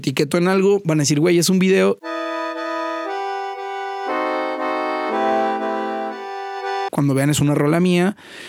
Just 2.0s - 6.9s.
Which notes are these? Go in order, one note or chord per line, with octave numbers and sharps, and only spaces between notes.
E4 B4 D#5 A5
E4 B4 D#5 A5
G4 B4 F#5
G4 B4 F#5
C4 D#4 F#4 A4 C5
C4 D#4 F#4 A4 C5
A3 C4 E4 G4 B4
A3 C4 E4 G4 B4
G4 B4 F#5 A5
G4 B4 F#5 A5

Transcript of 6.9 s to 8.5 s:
cuando vean es una rola mía.